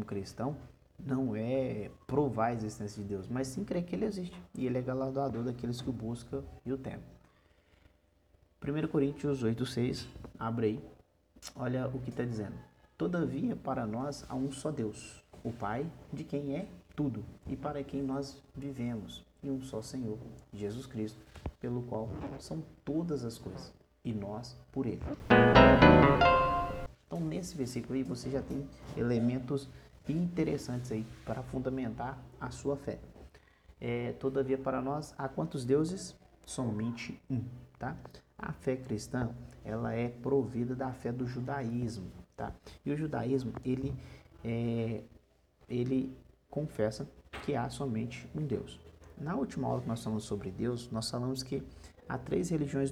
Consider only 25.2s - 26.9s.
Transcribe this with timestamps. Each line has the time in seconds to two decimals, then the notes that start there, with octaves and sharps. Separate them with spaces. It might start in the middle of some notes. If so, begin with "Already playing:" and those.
25.30 A#2 G#3 B3
25.55 B1 G#3 C4 B4 E5 A#5
25.82 D#2 F#3 D4 B4
26.02 C#3
26.21 C5 F5